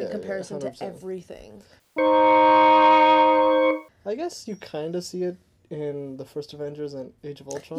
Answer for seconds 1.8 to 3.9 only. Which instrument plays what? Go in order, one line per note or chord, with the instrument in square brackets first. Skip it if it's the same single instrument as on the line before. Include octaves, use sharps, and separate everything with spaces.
[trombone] D#4 [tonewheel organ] C5 C#6